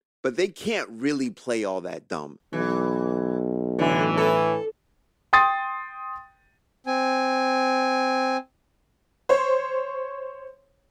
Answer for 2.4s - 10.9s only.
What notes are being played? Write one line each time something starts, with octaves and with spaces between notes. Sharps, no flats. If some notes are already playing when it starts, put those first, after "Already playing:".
B1 E3
A2 D3 E3
A4
G5 C6 D#6 A6
C4 G#5
C5 C#5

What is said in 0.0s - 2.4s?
but they can't really play all that dumb.